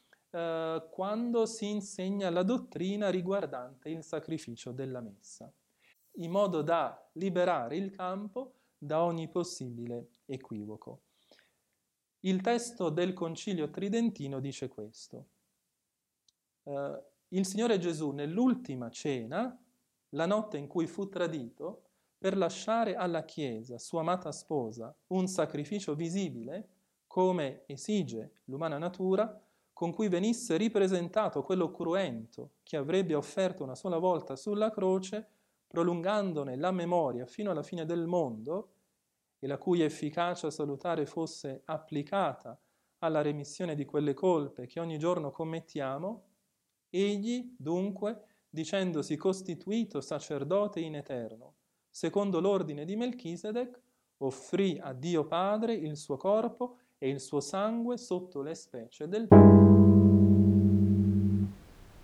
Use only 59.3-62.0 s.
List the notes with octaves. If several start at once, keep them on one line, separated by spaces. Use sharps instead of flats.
G2 G3 G#3 E4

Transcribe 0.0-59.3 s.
eh, quando si insegna la dottrina riguardante il sacrificio della messa, in modo da liberare il campo da ogni possibile equivoco. Il testo del Concilio Tridentino dice questo. Eh, il Signore Gesù nell'ultima cena, la notte in cui fu tradito, per lasciare alla Chiesa, sua amata sposa, un sacrificio visibile, come esige l'umana natura, con cui venisse ripresentato quello cruento che avrebbe offerto una sola volta sulla croce, prolungandone la memoria fino alla fine del mondo, e la cui efficacia salutare fosse applicata alla remissione di quelle colpe che ogni giorno commettiamo, egli, dunque, dicendosi costituito sacerdote in eterno, secondo l'ordine di Melchisedec, offrì a Dio Padre il suo corpo e il suo sangue sotto le specie del